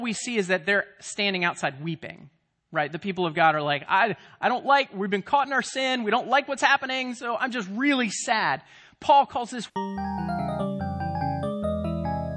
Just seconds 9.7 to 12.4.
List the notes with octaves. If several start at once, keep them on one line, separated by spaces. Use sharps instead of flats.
G3 A#5
D#2 G5
G#5
E3 F#5
F5
C#3 E5
D#5
G3 D5
F2 G5
E3 G5
G#5
C#3 G5
G#3 D5
E2 D#5
E3 E5
C3 G#5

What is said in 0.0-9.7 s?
we see is that they're standing outside weeping. Right? The people of God are like, I, I don't like, we've been caught in our sin, we don't like what's happening, so I'm just really sad. Paul calls this